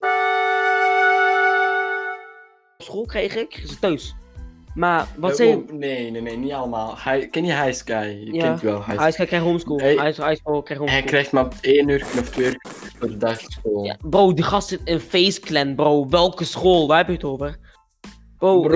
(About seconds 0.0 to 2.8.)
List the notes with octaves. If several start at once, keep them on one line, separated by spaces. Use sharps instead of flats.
G4 A4 F#5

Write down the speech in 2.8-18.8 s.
school krijgen, krijgen ze thuis. Maar wat zij, oh, nee, nee, nee, niet allemaal. Ken je High Sky? Je Ja. kent wel High Sky. is krijgt homeschool. Hij krijgt Hij krijgt maar één uur of twee uur per dag school. Ja, bro, die gast zit in Face Clan, bro. Welke school? Waar heb je het over? Ik